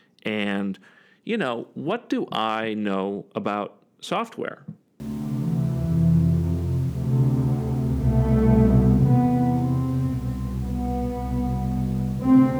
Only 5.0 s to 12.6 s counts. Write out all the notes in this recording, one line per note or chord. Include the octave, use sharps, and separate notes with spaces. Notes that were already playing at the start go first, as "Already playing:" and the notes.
Already playing: D2 C3
E3
F2 C3
D2 C3
C2 B2 A3
E2 C3 B3
C4
C2 B2
B3
C2 B2
D2 C3 C4